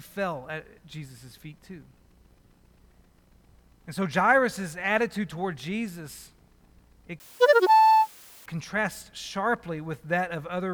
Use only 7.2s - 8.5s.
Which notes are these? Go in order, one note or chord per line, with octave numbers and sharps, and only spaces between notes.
B4
D5
A#4
F#4
A5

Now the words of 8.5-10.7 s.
contrasts sharply with that of other